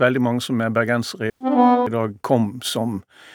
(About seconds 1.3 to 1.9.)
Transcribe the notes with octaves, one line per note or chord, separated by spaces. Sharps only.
C4
D4
B3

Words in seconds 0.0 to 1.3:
veldig mange som er bergensere